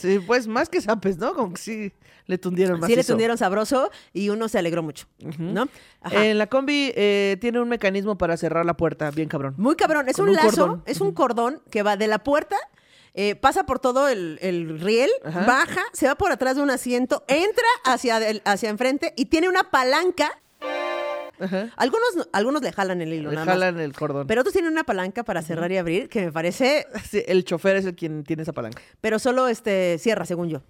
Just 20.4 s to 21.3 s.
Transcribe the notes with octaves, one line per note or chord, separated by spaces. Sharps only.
D4 F4 C5 D5 D#5 G5